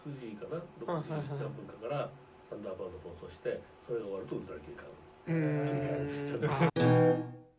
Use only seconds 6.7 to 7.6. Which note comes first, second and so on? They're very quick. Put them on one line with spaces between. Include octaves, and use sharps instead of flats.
E3 B2 D#3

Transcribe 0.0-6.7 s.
時かな？6時何分かから サンダーバード放送してそれが終わるとウルトラ Q に変わる。うーん。